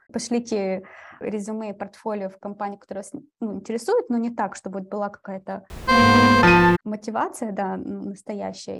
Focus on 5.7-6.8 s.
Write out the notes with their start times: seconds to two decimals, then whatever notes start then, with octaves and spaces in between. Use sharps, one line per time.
5.89 G#2 A#3 B3 C5
6.43 F3 A5 D#7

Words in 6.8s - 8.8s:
мотивация да, настоящая.